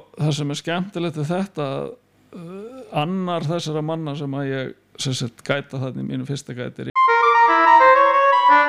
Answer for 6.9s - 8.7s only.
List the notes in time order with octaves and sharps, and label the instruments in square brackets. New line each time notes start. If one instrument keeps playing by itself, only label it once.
[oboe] C6
A#4
D6
A#5
E4
A#5
C5
C#5
C#5
B5
D4